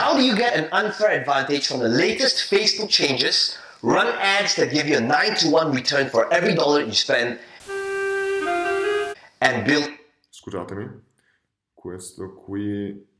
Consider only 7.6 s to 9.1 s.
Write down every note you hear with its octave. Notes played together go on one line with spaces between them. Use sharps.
G4
D#4
F4
G4
G#4